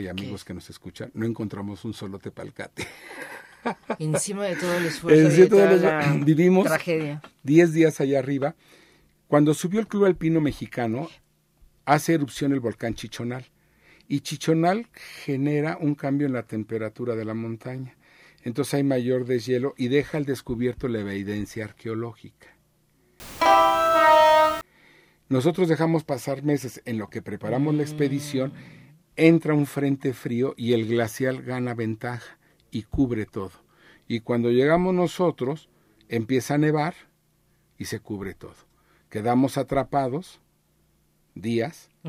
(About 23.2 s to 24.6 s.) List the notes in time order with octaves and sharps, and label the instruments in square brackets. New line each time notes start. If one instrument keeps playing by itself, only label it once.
[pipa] E4 G4 [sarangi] E5
[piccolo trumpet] D#4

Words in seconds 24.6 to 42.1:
Nosotros dejamos pasar meses en lo que preparamos la expedición, entra un frente frío y el glacial gana ventaja y cubre todo. Y cuando llegamos nosotros, empieza a nevar y se cubre todo. Quedamos atrapados días